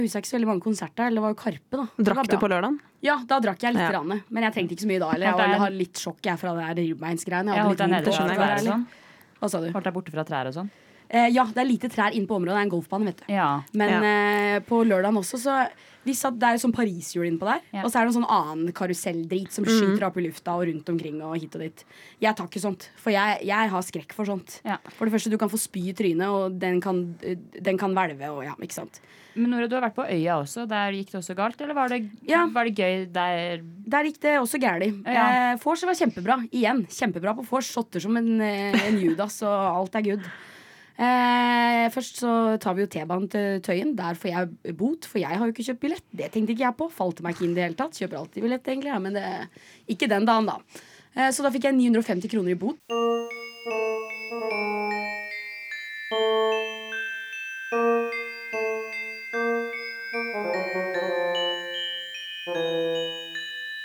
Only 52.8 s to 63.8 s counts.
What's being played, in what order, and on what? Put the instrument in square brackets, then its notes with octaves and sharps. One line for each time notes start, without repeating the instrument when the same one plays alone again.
[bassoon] A#3 [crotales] F7
[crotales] C#7
[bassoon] A#3
[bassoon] A3 [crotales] E7
[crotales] C#7
[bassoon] A#3
A3
[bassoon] G#3 [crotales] D7
[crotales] A#6
C7
A6
[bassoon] A3 [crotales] G7
[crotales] E7
G6
E7
[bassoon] A#3 [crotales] D#7
[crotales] C7
[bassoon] A3 [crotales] E7
[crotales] C7
[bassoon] A#3 [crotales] G6
[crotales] C#7
[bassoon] A#3 [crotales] D7
[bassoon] G#3
F3
[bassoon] F#3 [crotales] A#6
[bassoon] F#3
[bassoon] F3 [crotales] A6
[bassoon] F#3
F3
[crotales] F#7
G7
D#7
[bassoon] F3
[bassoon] E3 [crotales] G#6
[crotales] F#7
A6